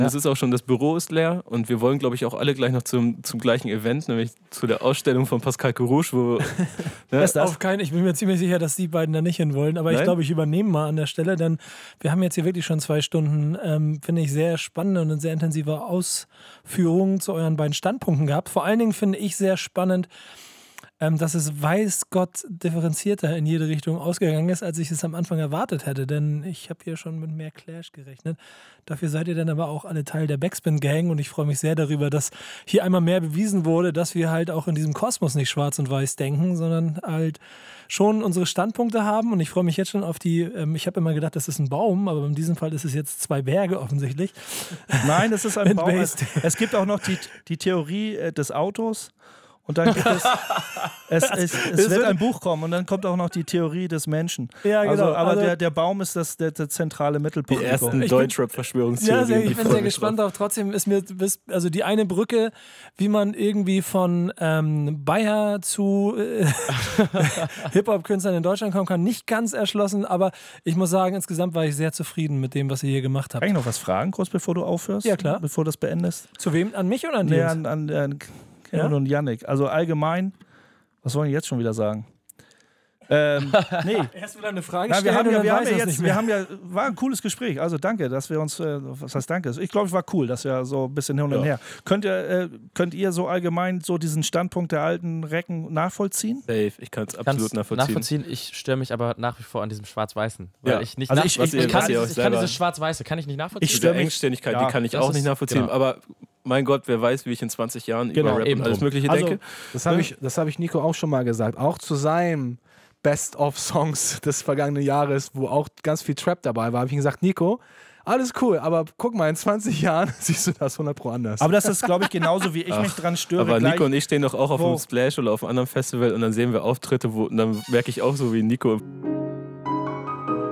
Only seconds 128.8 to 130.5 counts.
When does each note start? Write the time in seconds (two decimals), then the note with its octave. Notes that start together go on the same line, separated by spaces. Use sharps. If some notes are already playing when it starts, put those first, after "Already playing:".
Already playing: C#3 F#3
129.03 C#3 F#3 D#4
129.65 C#3 F#3 D#4 B5
129.87 C#6
130.07 D#6
130.27 B2 G#3 B3 D#4 D#6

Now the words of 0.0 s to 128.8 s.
Und es ja. ist auch schon, das Büro ist leer und wir wollen, glaube ich, auch alle gleich noch zum, zum gleichen Event, nämlich zu der Ausstellung von Pascal Corouche, wo. ne? das? Auf keinen, ich bin mir ziemlich sicher, dass die beiden da nicht hin wollen, aber Nein? ich glaube, ich übernehme mal an der Stelle, denn wir haben jetzt hier wirklich schon zwei Stunden, ähm, finde ich, sehr spannende und sehr intensive Ausführungen zu euren beiden Standpunkten gehabt. Vor allen Dingen finde ich sehr spannend, ähm, dass es weiß Gott differenzierter in jede Richtung ausgegangen ist, als ich es am Anfang erwartet hätte. Denn ich habe hier schon mit mehr Clash gerechnet. Dafür seid ihr dann aber auch alle Teil der Backspin-Gang und ich freue mich sehr darüber, dass hier einmal mehr bewiesen wurde, dass wir halt auch in diesem Kosmos nicht schwarz und weiß denken, sondern halt schon unsere Standpunkte haben. Und ich freue mich jetzt schon auf die, ähm, ich habe immer gedacht, das ist ein Baum, aber in diesem Fall ist es jetzt zwei Berge offensichtlich. Nein, es ist ein Baum. Es, es, gibt auch noch die, die Theorie äh, des Autos. Und dann gibt es, es, es, es wird ein Buch kommen und dann kommt auch noch die Theorie des Menschen. Ja, genau. Also, aber also, der, der Baum ist das, der, der zentrale Mittelpunkt. Die ersten Deutschrap-Verschwörungstheorien. Ja, ich bin sehr gespannt darauf. Trotzdem ist mir, also die eine Brücke, wie man irgendwie von ähm, Bayer zu äh, Hip-Hop-Künstlern in Deutschland kommen kann, nicht ganz erschlossen, aber ich muss sagen, insgesamt war ich sehr zufrieden mit dem, was ihr hier gemacht habt. Kann ich noch was fragen, kurz bevor du aufhörst? Ja, klar. Bevor du das beendest? Zu wem? An mich oder an dir? Nee, an, an, an ja? und Yannick. Also allgemein, was wollen die jetzt schon wieder sagen? Ähm, nee. Erst wieder eine Frage stellen. Wir haben ja, wir haben ja jetzt, wir haben ja, war ein cooles Gespräch. Also danke, dass wir uns, äh, was heißt danke? Ich glaube, es war cool, dass wir so ein bisschen hin und ja. her. Könnt ihr, äh, könnt ihr so allgemein so diesen Standpunkt der alten Recken nachvollziehen? Safe, ich kann es absolut nachvollziehen. nachvollziehen. Ich störe mich aber nach wie vor an diesem Schwarz-Weißen. Ja. ich nicht also ich, ich, ich, kann, dieses, ich kann dieses Schwarz-Weiße, kann ich nicht nachvollziehen. Ich störe Engständigkeit, ja, die kann ich auch nicht nachvollziehen. Genau. Aber mein Gott, wer weiß, wie ich in 20 Jahren genau, über Rap und alles Mögliche also, denke. Das habe ich, hab ich Nico auch schon mal gesagt. Auch zu seinem Best-of-Songs des vergangenen Jahres, wo auch ganz viel Trap dabei war, habe ich gesagt, Nico, alles cool, aber guck mal, in 20 Jahren siehst du das 100 Pro anders. Aber das ist, glaube ich, genauso wie ich Ach, mich dran störe. Aber Nico und ich stehen doch auch auf einem Splash oder auf einem anderen Festival und dann sehen wir Auftritte, wo und dann merke ich auch so, wie Nico im